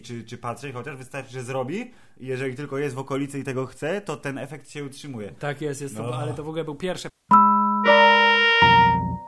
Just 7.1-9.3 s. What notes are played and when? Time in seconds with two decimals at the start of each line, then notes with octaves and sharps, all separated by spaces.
7.31 G#3 B5 E6
7.86 A#4 B4 D5 A#5
8.62 B1 F2 A#5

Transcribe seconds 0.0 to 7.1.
czy, czy patrzeć, chociaż wystarczy, że zrobi i jeżeli tylko jest w okolicy i tego chce, to ten efekt się utrzymuje. Tak jest, jest to, No. ale to w ogóle był pierwsze,